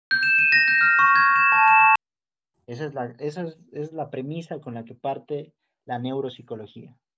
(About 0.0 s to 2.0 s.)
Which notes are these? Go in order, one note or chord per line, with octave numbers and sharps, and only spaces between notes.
G6
E7
D#7
A#6
G6
F6
C#6
G#6
E7
A5
E7
C#6